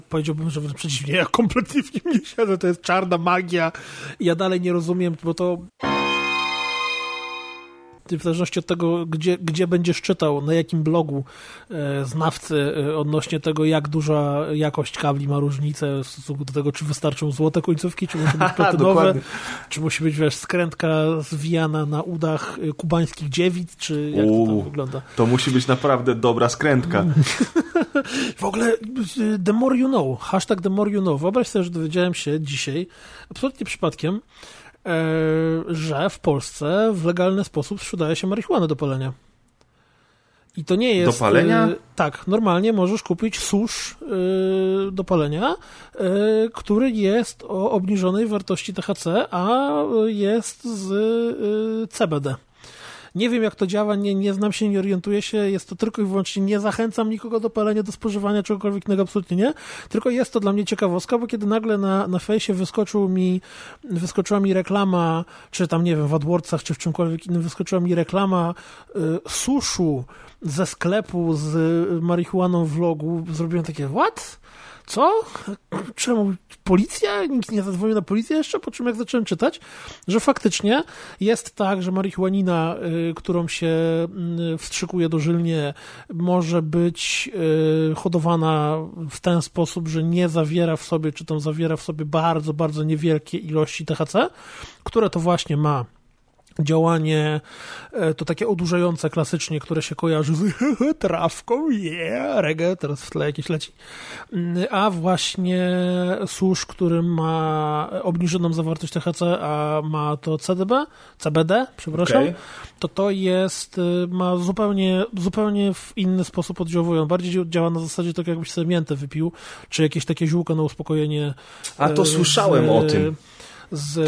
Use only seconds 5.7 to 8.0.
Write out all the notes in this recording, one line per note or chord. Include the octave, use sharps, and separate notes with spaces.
C#2 C#3 C6 D#6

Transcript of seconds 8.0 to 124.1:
w zależności od tego, gdzie, gdzie będziesz czytał, na jakim blogu znawcy e, odnośnie tego, jak duża jakość kabli ma różnicę w stosunku do tego, czy wystarczą złote końcówki, czy muszą być platynowe, czy musi być, wiesz, skrętka zwijana na udach e, kubańskich dziewic, czy jak to tam wygląda. To musi być naprawdę dobra skrętka. w ogóle the more you know, hashtag the more you know. Wyobraź sobie, że dowiedziałem się dzisiaj, absolutnie przypadkiem, że w Polsce w legalny sposób sprzedaje się marihuanę do palenia. I to nie jest. Do palenia? Y, tak, normalnie możesz kupić susz y, do palenia, y, który jest o obniżonej wartości THC, a jest z y, CBD. Nie wiem, jak to działa, nie, nie znam się, nie orientuję się, jest to tylko i wyłącznie, nie zachęcam nikogo do palenia, do spożywania czegokolwiek innego, absolutnie nie, tylko jest to dla mnie ciekawostka, bo kiedy nagle na, na fejsie wyskoczył mi, wyskoczyła mi reklama, czy tam, nie wiem, w AdWordsach, czy w czymkolwiek innym, wyskoczyła mi reklama y, suszu ze sklepu z marihuaną w logu, zrobiłem takie, what? Co? Czemu policja? Nikt nie zadzwonił na policję jeszcze? Po czym jak zacząłem czytać, że faktycznie jest tak, że marihuanina, y, którą się y, wstrzykuje dożylnie, może być y, hodowana w ten sposób, że nie zawiera w sobie, czy tam zawiera w sobie bardzo, bardzo niewielkie ilości THC, które to właśnie ma działanie e, to takie odurzające klasycznie, które się kojarzy z trawką, yeah, reggae, teraz w tle jakieś leci, mm, a właśnie susz, który ma obniżoną zawartość THC, a ma to CDB, CBD, przepraszam, okay. to to jest, y, ma zupełnie, zupełnie w inny sposób oddziałuje. Bardziej działa na zasadzie tak jakbyś sobie miętę wypił, czy jakieś takie ziółko na uspokojenie. A to y, słyszałem o tym z,